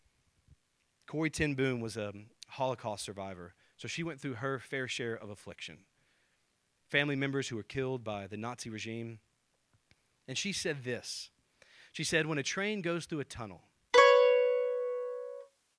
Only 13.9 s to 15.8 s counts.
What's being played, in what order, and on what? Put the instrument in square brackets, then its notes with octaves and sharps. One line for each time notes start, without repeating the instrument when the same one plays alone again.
[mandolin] B4 C#5